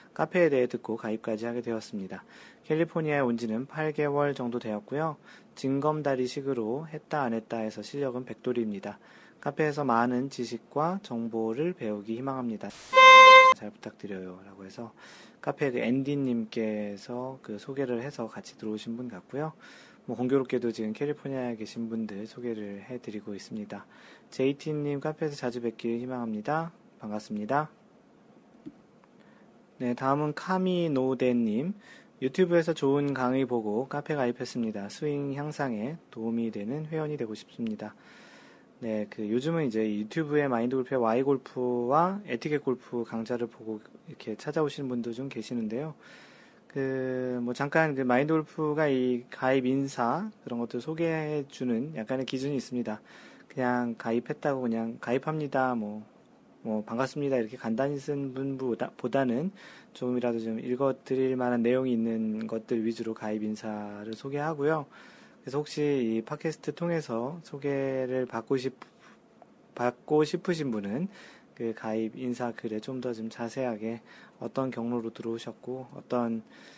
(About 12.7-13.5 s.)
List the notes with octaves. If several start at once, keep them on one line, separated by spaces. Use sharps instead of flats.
C5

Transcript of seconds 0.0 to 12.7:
카페에 대해 듣고 가입까지 하게 되었습니다. 캘리포니아에 온 지는 8개월 정도 되었고요. 징검다리식으로 했다 안 했다 해서 실력은 백돌이입니다. 카페에서 많은 지식과 정보를 배우기 희망합니다.